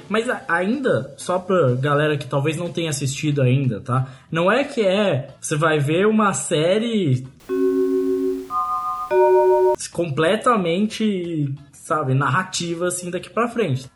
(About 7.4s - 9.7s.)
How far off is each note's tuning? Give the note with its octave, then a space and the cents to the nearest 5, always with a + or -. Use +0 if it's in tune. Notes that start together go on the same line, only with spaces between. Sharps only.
C#4 -40 F#4 +25
F#5 +0 C6 +0 D#6 -30
F#4 +0 D5 +40 A#5 +0